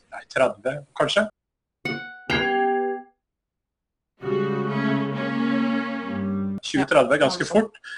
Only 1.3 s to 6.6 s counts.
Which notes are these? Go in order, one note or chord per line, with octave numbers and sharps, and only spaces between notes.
F#5
B3 G4 G5 G#6 C7 F7
C#3 G3 G#3 F#4
A3 C#4
A#3 C#4
G2 G3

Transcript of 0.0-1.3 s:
Nei, 30 kanskje?